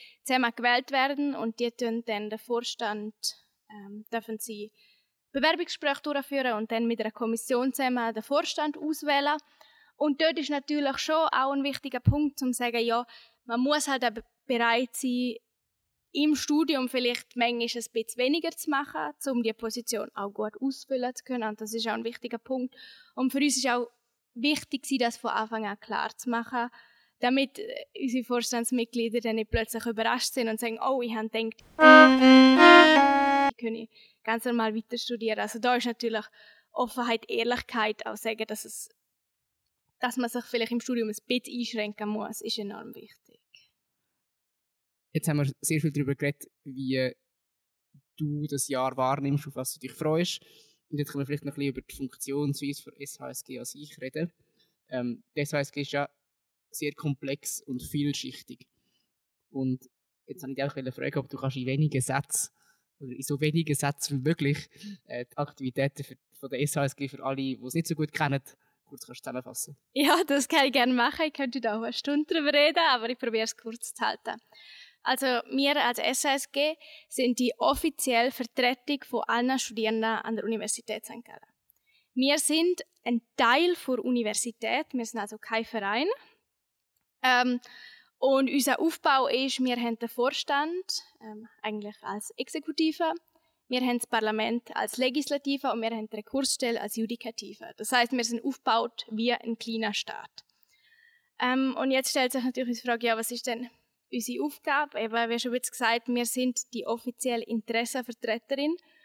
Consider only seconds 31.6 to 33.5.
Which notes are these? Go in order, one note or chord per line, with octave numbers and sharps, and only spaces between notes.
C4 D#4
C4
D#4 F4
C#4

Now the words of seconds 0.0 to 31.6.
zusammen gewählt werden und die tun dann den Vorstand, ähm, dürfen sie Bewerbungsgespräche durchführen und dann mit einer Kommission zusammen den Vorstand auswählen. Und dort ist natürlich schon auch ein wichtiger Punkt, um zu sagen, ja, man muss halt bereit sein, im Studium vielleicht manchmal ein bisschen weniger zu machen, um die Position auch gut ausfüllen zu können. Und das ist auch ein wichtiger Punkt. Und für uns ist auch wichtig, das von Anfang an klar zu machen, damit äh, unsere Vorstandsmitglieder dann nicht plötzlich überrascht sind und sagen, oh, ich habe gedacht,